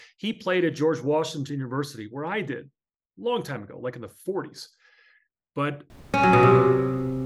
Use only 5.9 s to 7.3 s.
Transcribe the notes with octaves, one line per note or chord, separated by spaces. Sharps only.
C#4
F#3
B2
C3